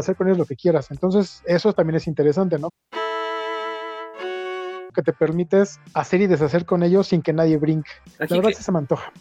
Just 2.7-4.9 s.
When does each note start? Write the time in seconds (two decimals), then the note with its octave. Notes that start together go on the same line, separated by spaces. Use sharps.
2.93 E4 A4
4.15 F#4 C#5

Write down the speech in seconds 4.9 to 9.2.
Que te permites hacer y deshacer con ellos sin que nadie brinque. Aquí la verdad que, sí se me antoja.